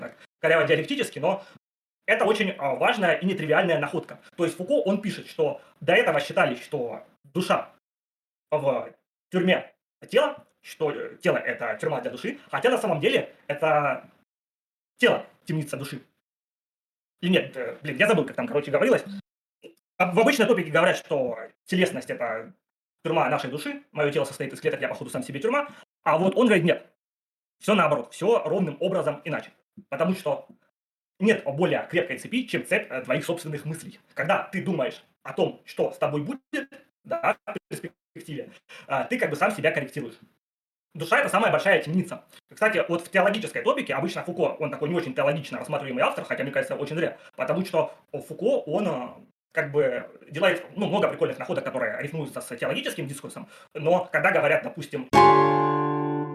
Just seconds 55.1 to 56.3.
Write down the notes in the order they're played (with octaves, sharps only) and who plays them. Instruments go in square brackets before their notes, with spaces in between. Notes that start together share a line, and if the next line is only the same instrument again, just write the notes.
[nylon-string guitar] D3 F4 G4 [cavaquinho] C#5 G#5 C6